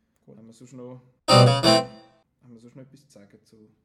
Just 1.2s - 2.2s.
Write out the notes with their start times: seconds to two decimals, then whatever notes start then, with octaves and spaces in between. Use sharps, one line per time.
1.28 B2 G3 C4 D#4
1.47 C#3
1.63 E3 A3 C4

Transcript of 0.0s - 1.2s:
Gut. Haben wir sonst noch,